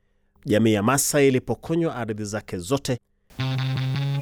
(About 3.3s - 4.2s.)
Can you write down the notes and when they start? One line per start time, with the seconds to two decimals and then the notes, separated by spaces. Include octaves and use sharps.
3.39 C3
3.58 C3
3.76 C3
3.95 C#3